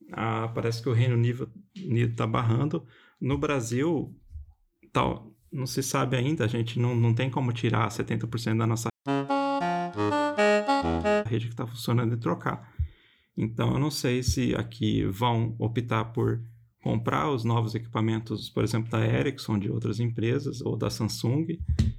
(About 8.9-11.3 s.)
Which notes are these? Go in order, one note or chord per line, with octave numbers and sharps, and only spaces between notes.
C#3
C#4
F3
G#2
D4
G#3
C#4
E2
G#3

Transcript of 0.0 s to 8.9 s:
ah, parece que o Reino Unido está barrando. No Brasil, tal, não se sabe ainda, a gente não, não tem como tirar 70% da nossa